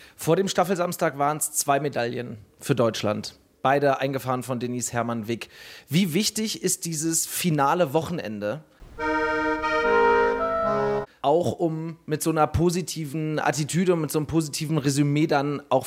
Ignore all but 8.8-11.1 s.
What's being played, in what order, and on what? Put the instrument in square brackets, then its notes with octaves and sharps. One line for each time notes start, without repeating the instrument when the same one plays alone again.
[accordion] D#4 A#4
A#4 D#5
[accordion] G#3 C4 [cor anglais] A#4
[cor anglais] E5
[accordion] C#3 G#3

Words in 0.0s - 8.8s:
Vor dem Staffelsamstag waren es zwei Medaillen für Deutschland. Beide eingefahren von Denise Hermann Wick. Wie wichtig ist dieses finale Wochenende?